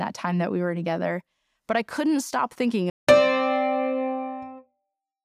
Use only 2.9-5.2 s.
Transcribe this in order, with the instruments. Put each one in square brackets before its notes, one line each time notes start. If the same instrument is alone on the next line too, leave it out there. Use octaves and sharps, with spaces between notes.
[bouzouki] C4 [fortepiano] D5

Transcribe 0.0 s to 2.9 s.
that time that we were together but I couldn't stop thinking